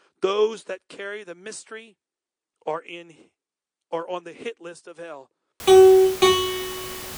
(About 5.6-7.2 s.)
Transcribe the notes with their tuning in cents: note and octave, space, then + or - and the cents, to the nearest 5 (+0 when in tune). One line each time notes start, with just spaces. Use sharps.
F#4 +35
F#4 +0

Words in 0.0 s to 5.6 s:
Those that carry the mystery are in are on the hit list of hell,